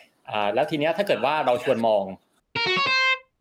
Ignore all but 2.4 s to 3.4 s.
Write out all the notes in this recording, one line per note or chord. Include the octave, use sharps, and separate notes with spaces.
A#4
F#4
C#5
C5